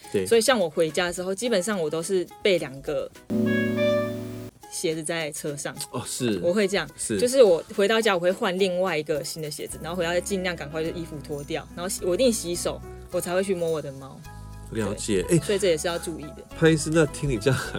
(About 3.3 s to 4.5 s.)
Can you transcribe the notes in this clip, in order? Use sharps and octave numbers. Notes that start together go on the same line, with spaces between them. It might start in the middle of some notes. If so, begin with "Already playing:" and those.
Already playing: A2 F#3 B3 D4
C#5
D5